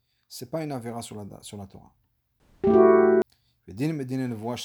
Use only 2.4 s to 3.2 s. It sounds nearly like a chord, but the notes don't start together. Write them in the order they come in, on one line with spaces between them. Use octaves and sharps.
G4 A3 E4 F#4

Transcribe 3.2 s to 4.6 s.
Le din me din